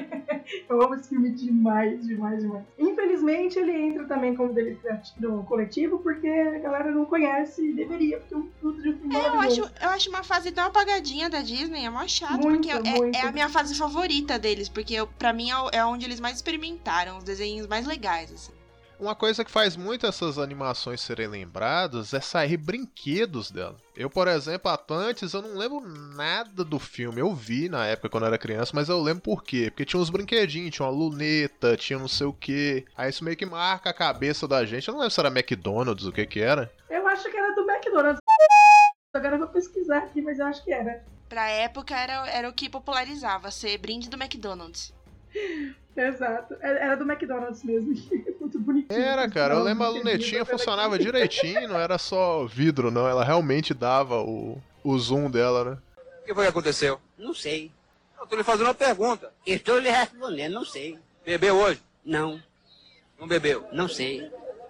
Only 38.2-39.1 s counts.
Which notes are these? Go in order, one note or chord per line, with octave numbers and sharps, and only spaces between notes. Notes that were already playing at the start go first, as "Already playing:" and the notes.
A5
D#5
G#5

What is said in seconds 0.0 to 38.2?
Eu amo esse filme demais, demais, demais. Infelizmente, ele entra também como dele no coletivo, porque a galera não conhece e deveria, porque é um puto de filme É, eu acho, eu acho uma fase tão apagadinha da Disney, é mó chato, Muito, porque é- é, a minha fase favorita deles, porque eu, pra mim é, o- é onde eles mais experimentaram, os desenhos mais legais, assim. Uma coisa que faz muito essas animações serem lembradas é sair brinquedos dela. Eu, por exemplo, Atlantis, eu não lembro nada do filme. Eu vi na época quando eu era criança, mas eu lembro por quê? Porque tinha uns brinquedinhos, tinha uma luneta, tinha não sei o que. Aí isso meio que marca a cabeça da gente. Eu não lembro se era McDonald's, o que que era. Eu acho que era do McDonald's,